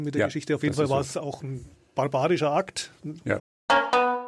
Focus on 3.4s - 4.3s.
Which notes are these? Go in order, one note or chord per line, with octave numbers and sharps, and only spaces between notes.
A#3 C#4
B3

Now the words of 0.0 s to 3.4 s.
mit der ja, Geschichte. Auf jeden Fall war es so. auch ein barbarischer Akt, ja.